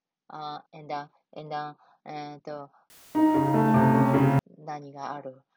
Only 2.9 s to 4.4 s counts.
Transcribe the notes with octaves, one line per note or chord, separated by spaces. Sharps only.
D#4
C#3
A3
C3
C#4
C#3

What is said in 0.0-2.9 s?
uh, and, uh, and, uh, えっと、